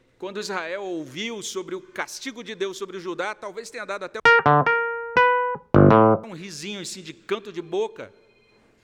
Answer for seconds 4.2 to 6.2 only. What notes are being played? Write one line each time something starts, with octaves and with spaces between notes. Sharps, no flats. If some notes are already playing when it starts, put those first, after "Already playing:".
A#4
D3
A#4
B4
G1
A2